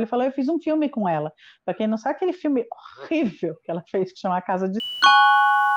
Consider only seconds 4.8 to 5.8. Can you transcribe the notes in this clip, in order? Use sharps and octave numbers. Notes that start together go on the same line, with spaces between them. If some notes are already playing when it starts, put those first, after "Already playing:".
Already playing: F#7
G#5 C#6 F#6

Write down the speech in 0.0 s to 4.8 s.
Ele falou: Eu fiz um filme com ela. Para quem não sabe, aquele filme horrível que ela fez, que chama A Casa de